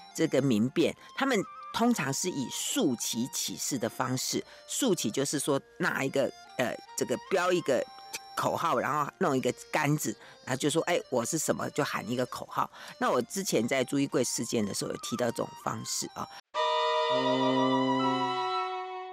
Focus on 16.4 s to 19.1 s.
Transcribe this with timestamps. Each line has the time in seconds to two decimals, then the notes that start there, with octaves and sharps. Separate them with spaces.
16.55 A#4 D#5 B5 D6
17.12 C3
17.99 F#4 E6